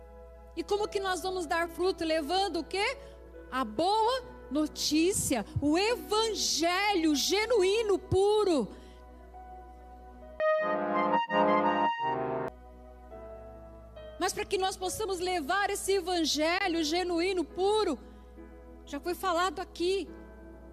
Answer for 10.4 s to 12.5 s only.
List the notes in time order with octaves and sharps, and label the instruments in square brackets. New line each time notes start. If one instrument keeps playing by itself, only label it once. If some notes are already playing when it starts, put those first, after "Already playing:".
Already playing: [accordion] D#5
G2 F3 G#3
C6
A#5
G2 F3 G#3 A#5
C6
A#5
D2 C3 D#3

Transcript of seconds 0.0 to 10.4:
E como que nós vamos dar fruto? Levando o quê? A boa notícia, o evangelho genuíno, puro.